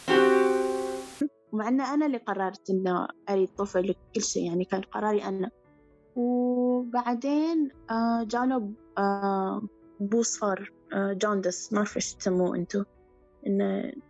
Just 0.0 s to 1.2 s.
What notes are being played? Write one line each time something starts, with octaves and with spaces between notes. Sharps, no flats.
C4 F#4 G4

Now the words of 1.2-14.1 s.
مع أن أنا اللي قررت إنه أريد طفل كل شيء يعني كان قراري أنا. وبعدين آه جانا آه بو صفار آه جاندس ما أعرف إيش تسموه أنتو إنه